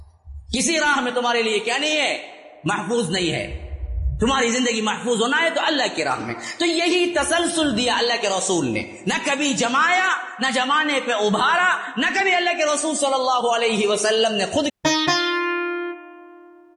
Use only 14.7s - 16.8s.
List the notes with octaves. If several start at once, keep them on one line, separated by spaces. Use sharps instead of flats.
D#4
F4